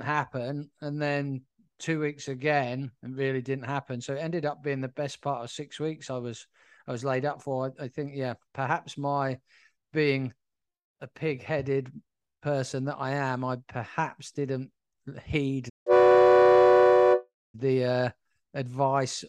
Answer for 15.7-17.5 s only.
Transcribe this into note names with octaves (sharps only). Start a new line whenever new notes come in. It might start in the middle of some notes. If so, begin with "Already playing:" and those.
F#4 B4 D5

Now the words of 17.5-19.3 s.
the uh, advice